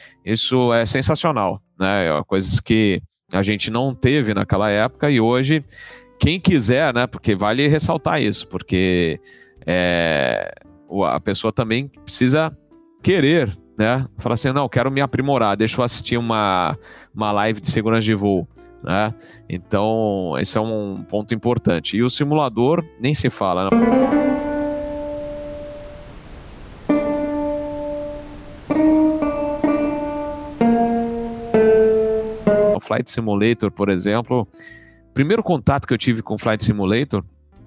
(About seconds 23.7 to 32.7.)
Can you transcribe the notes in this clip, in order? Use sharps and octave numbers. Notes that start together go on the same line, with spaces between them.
A#3
B3
C4
C#4
D4
D4
D4
D#4
D4
D#4
D4
A#3
A3
G#3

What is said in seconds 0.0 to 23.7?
Isso é sensacional, né? É coisas que a gente não teve naquela época e hoje, quem quiser, né? Porque vale ressaltar isso, porque é, a pessoa também precisa querer, né? Falar assim, não, quero me aprimorar, deixa eu assistir uma, uma live de segurança de voo. Né? Então, esse é um ponto importante. E o simulador, nem se fala, né?